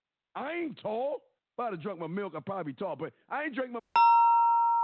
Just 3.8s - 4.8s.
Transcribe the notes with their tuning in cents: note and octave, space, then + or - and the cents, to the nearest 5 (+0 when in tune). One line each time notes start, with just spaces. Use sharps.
A#5 +0 E6 +35